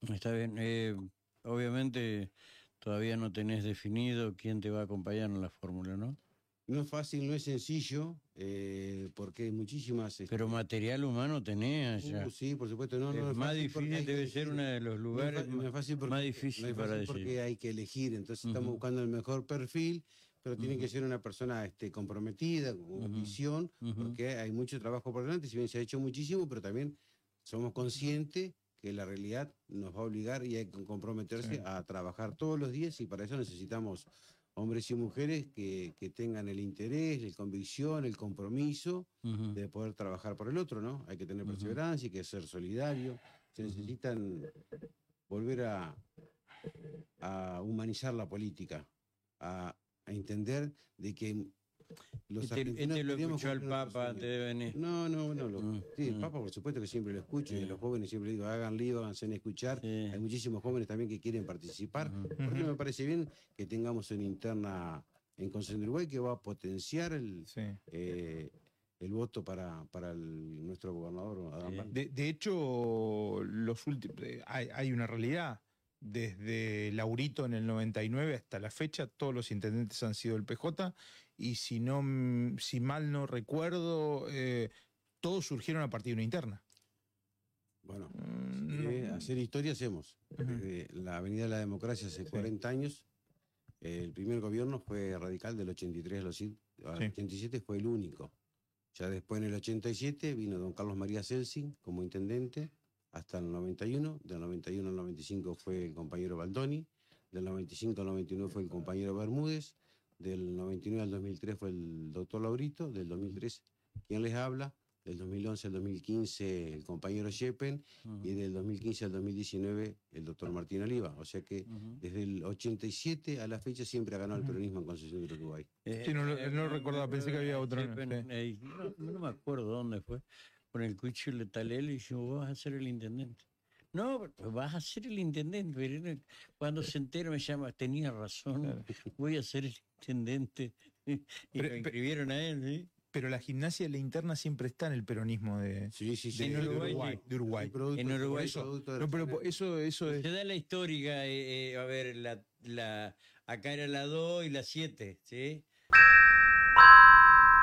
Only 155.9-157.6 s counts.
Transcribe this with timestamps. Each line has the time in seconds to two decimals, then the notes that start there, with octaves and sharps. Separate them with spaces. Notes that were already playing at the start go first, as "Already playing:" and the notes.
155.93 E6 G6 G#6 A#6 D7 E7
156.76 B5 C6 E6 G6 G#6